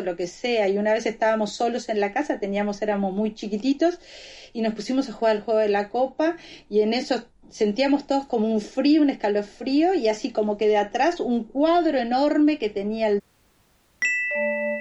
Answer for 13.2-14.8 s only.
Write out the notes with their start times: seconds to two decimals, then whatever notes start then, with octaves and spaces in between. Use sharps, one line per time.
14.02 B6 E7
14.31 A3 D5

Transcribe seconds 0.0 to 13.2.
lo que sea. Y una vez estábamos solos en la casa, teníamos, éramos muy chiquititos, y nos pusimos a jugar el juego de la copa, y en eso sentíamos todos como un frío, un escalofrío, y así como que de atrás un cuadro enorme que tenía el